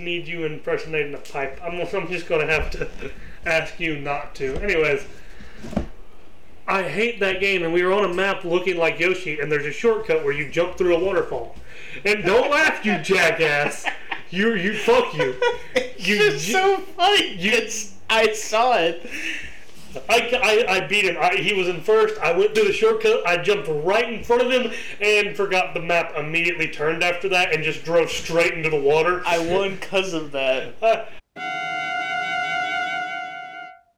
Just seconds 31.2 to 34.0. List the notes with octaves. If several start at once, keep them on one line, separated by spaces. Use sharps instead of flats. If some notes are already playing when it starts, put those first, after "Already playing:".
F5 F#5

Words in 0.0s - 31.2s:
to need you impersonating a pipe. I'm, I'm just going to have to ask you not to. Anyways, I hate that game, and we were on a map looking like Yoshi, and there's a shortcut where you jump through a waterfall. And don't laugh, you jackass. You, you, fuck you. You, It's so funny. It's, I saw it. I, I, I beat him. I, he was in first. I went through the shortcut. I jumped right in front of him and forgot the map. Immediately turned after that and just drove straight into the water. I won because of that. Uh,